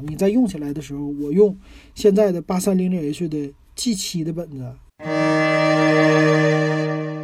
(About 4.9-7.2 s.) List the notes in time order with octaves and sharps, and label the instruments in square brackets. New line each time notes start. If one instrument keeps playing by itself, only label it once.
[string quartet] D#3 D5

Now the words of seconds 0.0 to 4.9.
你在用起来的时候，我用 现在的八三零零 H 的 G 七的本子